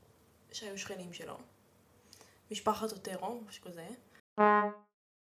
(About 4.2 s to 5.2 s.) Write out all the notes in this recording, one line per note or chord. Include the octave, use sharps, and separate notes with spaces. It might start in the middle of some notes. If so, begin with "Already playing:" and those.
G#3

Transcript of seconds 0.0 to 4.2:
שהיו שכנים שלו. משפחת אוטרו, משהו כזה.